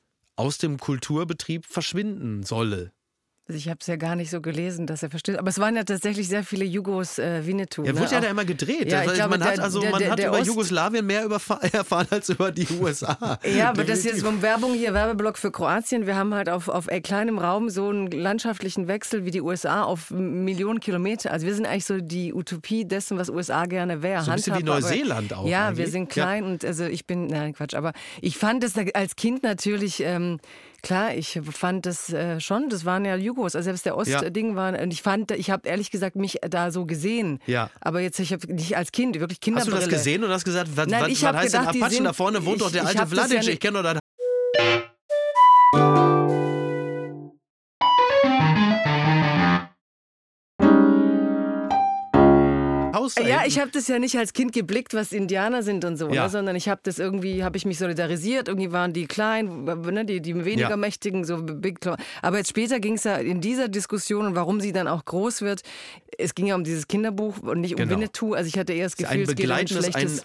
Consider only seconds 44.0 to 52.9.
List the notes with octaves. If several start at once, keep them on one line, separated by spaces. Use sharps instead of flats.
B4
F4 D5
D5
B5
D3 B3 G4 D6
F4 G4 C5
B4
B5
B4
C#5
C4
D#3
G#3
E5
D3
D#3
D3
F2
G3 G#3 C#4 D#4
G5
C#2 C#4 F4